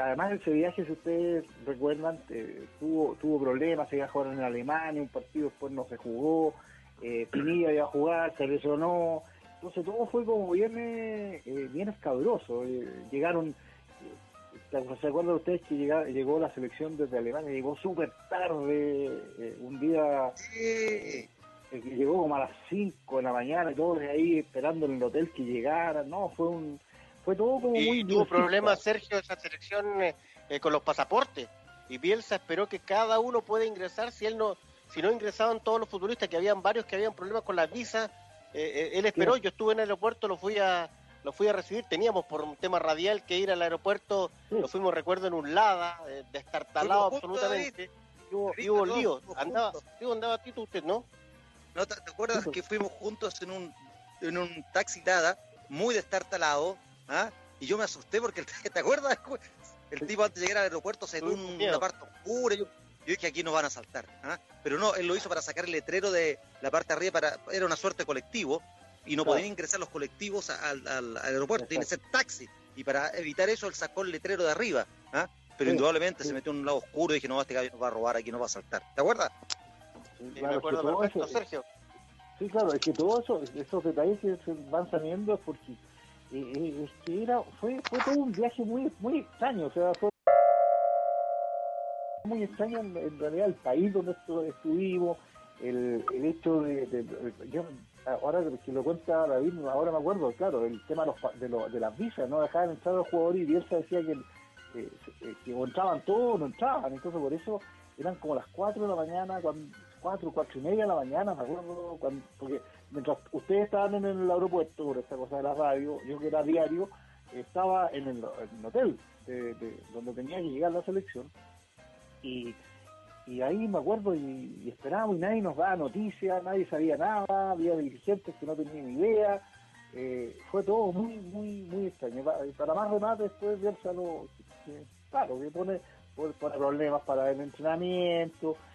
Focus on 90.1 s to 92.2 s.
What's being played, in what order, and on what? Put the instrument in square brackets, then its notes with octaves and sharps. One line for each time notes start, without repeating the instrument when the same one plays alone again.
[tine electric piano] C#5 D5 E5 F5